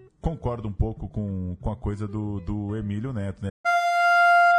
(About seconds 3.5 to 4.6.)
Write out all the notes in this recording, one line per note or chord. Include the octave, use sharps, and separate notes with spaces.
F5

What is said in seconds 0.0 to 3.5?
concordo um pouco com, com a coisa do, do Emílio Neto, né?